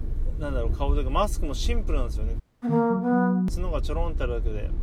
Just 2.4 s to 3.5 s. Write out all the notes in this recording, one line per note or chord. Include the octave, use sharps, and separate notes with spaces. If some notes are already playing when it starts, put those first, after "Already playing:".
B3
D#3 A#3
F#3
B3
F#3